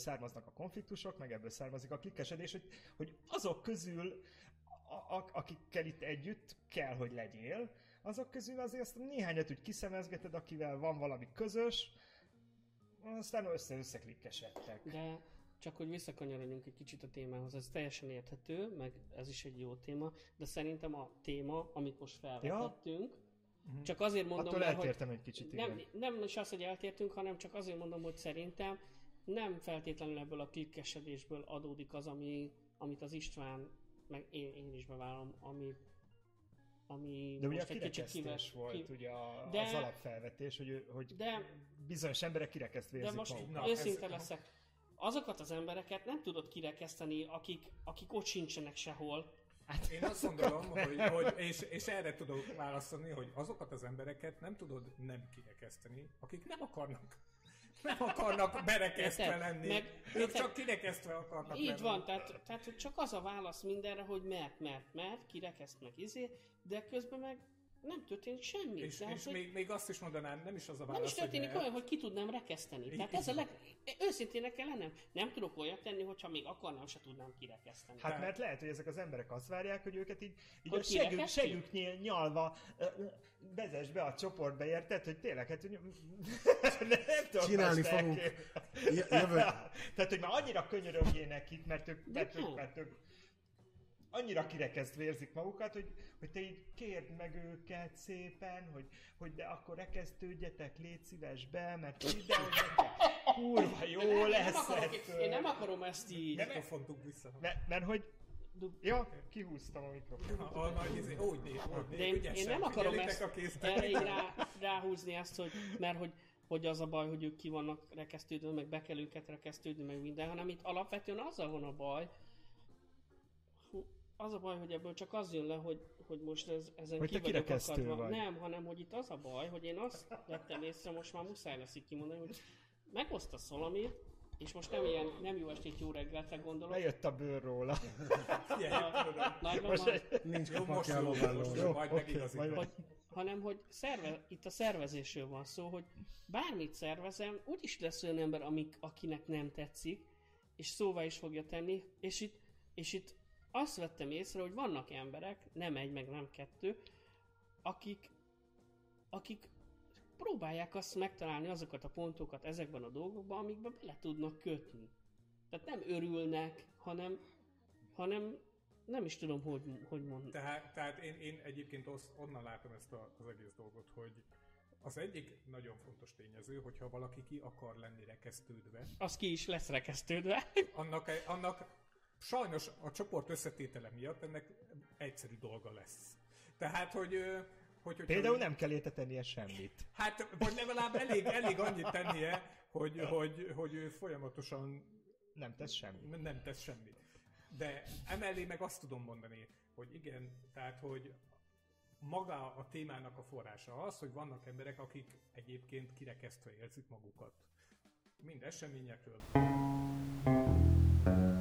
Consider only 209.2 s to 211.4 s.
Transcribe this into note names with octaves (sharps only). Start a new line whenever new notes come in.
C#3
C3
E1
F#2